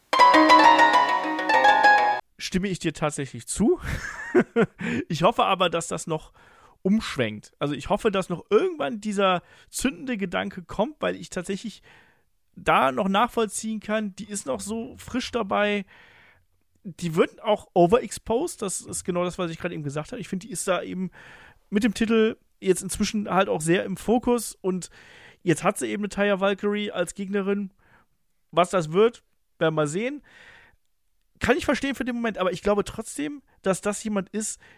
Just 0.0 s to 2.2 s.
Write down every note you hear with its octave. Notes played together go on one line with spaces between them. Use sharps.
C6
F#3 B5
D#4 C6
F#3 B5
A5
C#3 A#5
G#3 A#5
C#3 B5
F#3
D#4
F#3
A5
C3 A#5
G#5
G#3 A5
C3 G#5
B2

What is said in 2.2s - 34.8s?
stimme ich dir tatsächlich zu. ich hoffe aber, dass das noch umschwenkt. Also ich hoffe, dass noch irgendwann dieser zündende Gedanke kommt, weil ich tatsächlich da noch nachvollziehen kann, die ist noch so frisch dabei. Die wird auch overexposed, das ist genau das, was ich gerade eben gesagt habe. Ich finde, die ist da eben mit dem Titel jetzt inzwischen halt auch sehr im Fokus und jetzt hat sie eben eine Taya Valkyrie als Gegnerin. Was das wird, werden wir sehen. Kann ich verstehen für den Moment, aber ich glaube trotzdem, dass das jemand ist,